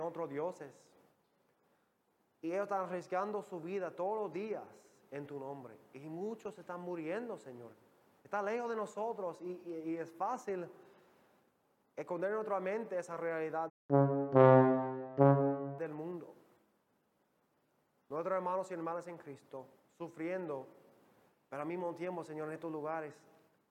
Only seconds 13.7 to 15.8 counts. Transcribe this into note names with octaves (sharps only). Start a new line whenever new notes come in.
C#3
C3
C#3